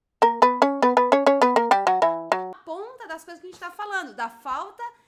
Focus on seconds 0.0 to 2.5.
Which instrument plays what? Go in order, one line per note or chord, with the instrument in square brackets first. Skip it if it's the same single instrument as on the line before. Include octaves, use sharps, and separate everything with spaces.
[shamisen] A#3 A#4
B3 B4
C#4 C#5
B3 B4
B3 B4
C#4 C#5
C#4 C#5
B3 B4
A#3 A#4
G3 G4
F#3 F#4
E3 E4
F#3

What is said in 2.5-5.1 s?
ponta das coisas que a gente está falando, da falta